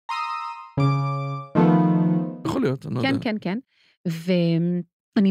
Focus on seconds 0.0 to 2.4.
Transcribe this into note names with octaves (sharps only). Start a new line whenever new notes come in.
A#5 C6 D#6 E6
C#3 D6
D#3 F3 A3 B3